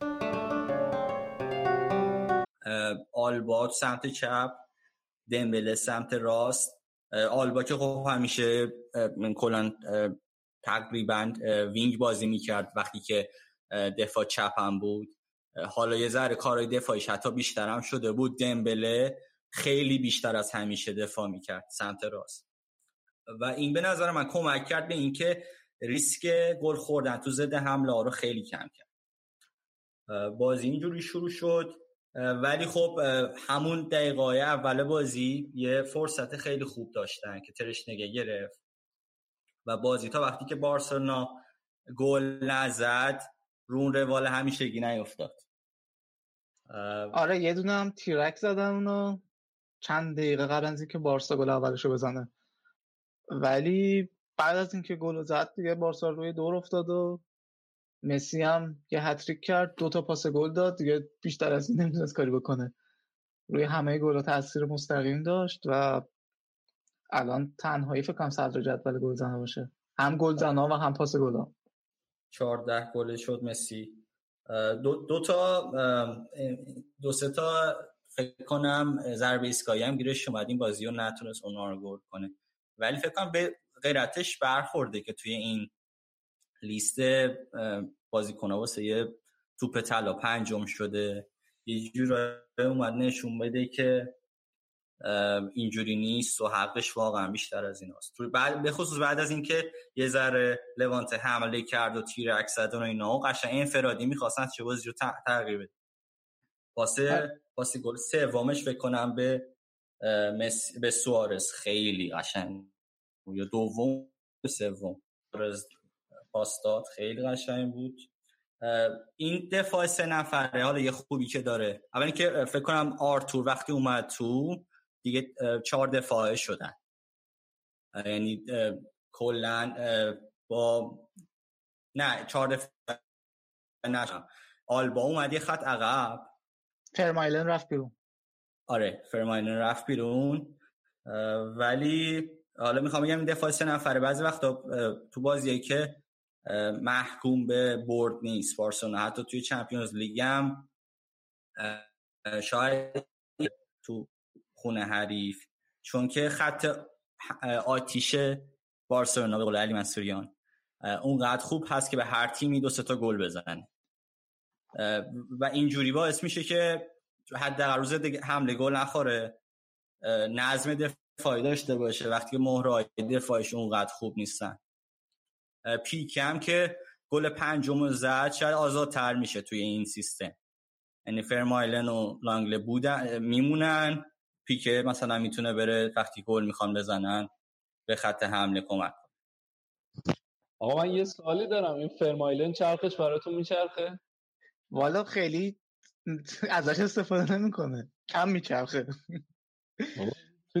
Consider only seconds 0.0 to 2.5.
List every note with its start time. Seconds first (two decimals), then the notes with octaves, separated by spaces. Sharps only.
0.01 D4
0.21 A3
0.33 A3
0.50 D4
0.68 C#3
0.92 C4
1.09 C#5
1.40 C3
1.51 F5
1.65 F#4
1.90 G3
2.29 F#4